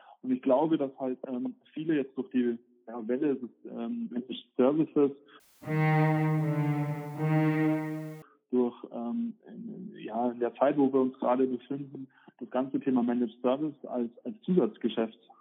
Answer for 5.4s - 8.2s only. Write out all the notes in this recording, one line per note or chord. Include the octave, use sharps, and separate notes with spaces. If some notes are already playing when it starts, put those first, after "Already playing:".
D#3
D3
D#3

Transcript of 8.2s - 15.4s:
durch ähm, in, ja in der Zeit, wo wir uns gerade befinden, das ganze Thema Managed Service als, als Zusatzgeschäft